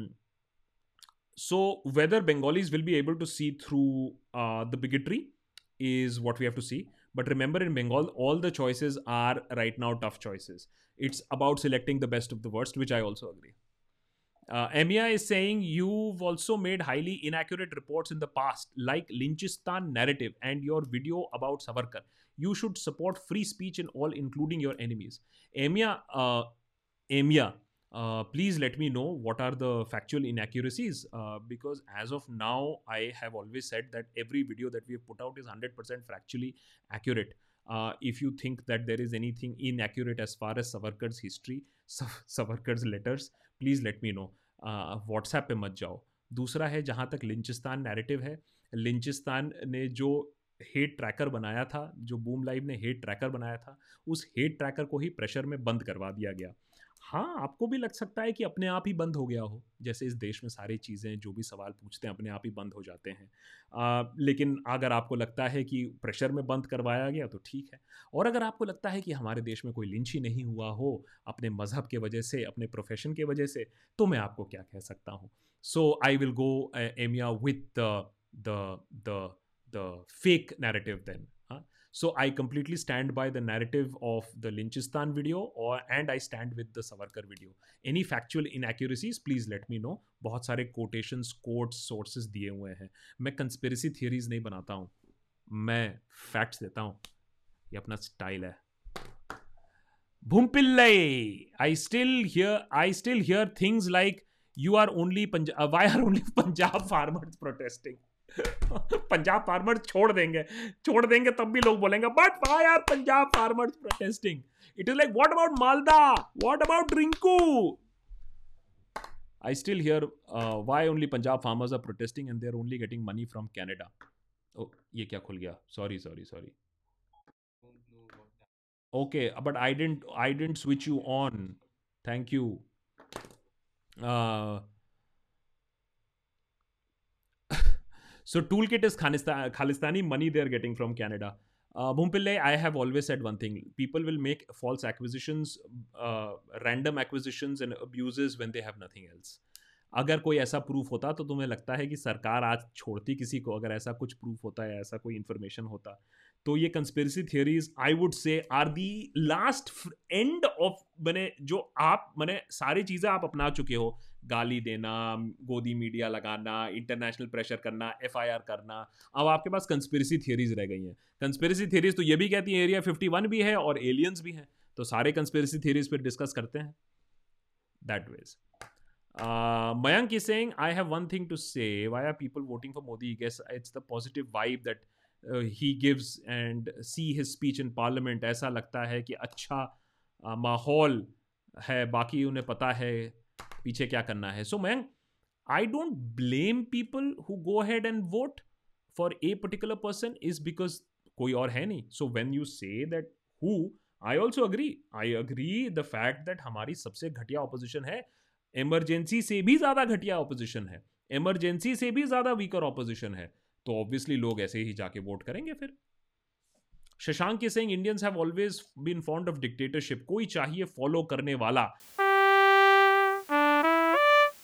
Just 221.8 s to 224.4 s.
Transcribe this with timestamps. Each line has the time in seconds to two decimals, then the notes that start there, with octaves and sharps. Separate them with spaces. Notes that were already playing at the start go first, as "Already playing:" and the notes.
222.00 G4
223.31 D4
223.63 E4
223.96 D5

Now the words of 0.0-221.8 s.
so whether Bengalis will be able to see through the bigotry is what we have to see. But remember, in Bengal, all the choices are right now tough choices. It's about selecting the best of the worst, which I also agree. Uh, is saying you've also made highly inaccurate reports in the past, like Lynchistan narrative and your video about Savarkar. You should support free speech in all, including your enemies. Emia, uh, Emia, uh, please let me know what are the factual inaccuracies uh, because as of now, I have always said that every video that we have put out is 100% factually accurate. Uh, if you think that there is anything inaccurate as far as Savarkar's history, Savarkar's letters, please let me know WhatsApp पे मत जाओ। दूसरा है जहाँ तक लिंचिस्तान narrative है। लिंचिस्तान ने जो हेट ट्रैकर बनाया था जो बूम लाइव ने हेट ट्रैकर बनाया था उस हेट ट्रैकर को ही प्रेशर में बंद करवा दिया गया। हाँ आपको भी लग सकता है कि अपने आप ही बंद हो गया हो। जैसे इस देश में सारी चीज़ें जो भी सवाल पूछते हैं अपने आप ही बंद हो जाते हैं। आ, लेकिन अगर आपको लगता है कि प्रेशर में बंद करवाया गया तो ठीक है। और अगर आपको लगता है कि हमारे देश में कोई लिंच ही नहीं हुआ हो अपने मज़हब के वजह से अपने प्रोफेशन के वजह से तो मैं आपको क्या कह सकता हूँ। So I will go एमिया with the fake narrative then so I completely stand by the narrative of the Lynchistan video और and I stand with the Savarkar video any factual inaccuracies please let me know बहुत सारे quotation quotes sources दिए हुए हैं। मैं conspiracy theories नहीं बनाता हूँ। मैं फैक्ट्स देता हूँ। ये अपना स्टाइल है। भूमपिल्ले I still hear I still hear things like you are only Punjab why are only Punjab farmers protesting Punjab farmer छोड़ देंगे। छोड़ देंगे तब भी लोग बोलेंगे, but why are Punjab farmer protesting it is like what about Malda? What about Rinku? I still hear why only Punjab farmers are protesting and they only getting money from Canada ओ ये क्या खुल गया? Sorry sorry sorry okay but I didn't I didn't switch you on thank you so toolkit is Khalistani money they are getting from Canada भूमपिल्ले I have always said one thing people will make false acquisitions random acquisitions and abuse when they have nothing else अगर कोई ऐसा proof होता तो तुम्हें लगता है कि सरकार आज छोड़ती किसी को, अगर ऐसा कुछ प्रूफ होता है ऐसा कोई इन्फॉर्मेशन होता। तो ये conspiracy theories I would say are the last end of मैंने जो आप मैंने सारी चीज़ें आप अपना चुके हो। गाली देना गोदी मीडिया लगाना इंटरनेशनल प्रेशर करना एफआईआर करना। अब आपके पास कंस्पेरेसी थियोरीज रह गई हैं। कंस्पेरेसी थियोरीज तो ये भी कहती हैं एरिया फिफ्टी वन भी है और एलियंस भी हैं। तो सारे कंस्पेरेसी थियोरीज पर डिस्कस करते हैं। That ways Uh, Mayank is saying, I have one thing to people voting for Modi? I guess it's the positive vibe that uh, gives and see see speech in parliament ऐसा लगता है कि अच्छा uh, माहौल है बाकी उन्हें पता है पीछे क्या करना है। So मैंग I don't blame people who go ahead and vote for a particular person is because कोई और है नहीं। So when you say that who I also agree I agree the fact that हमारी सबसे घटिया ऑपोजिशन है। Emergency से भी ज़्यादा घटिया ऑपोजिशन है। इमरजेंसी से भी ज़्यादा वीकर ऑपोजिशन है। तो ऑब्वियसली लोग ऐसे ही जाके वोट करेंगे फिर। Shashank is saying Indians have always been fond of dictatorship कोई चाहिए फॉलो करने वाला?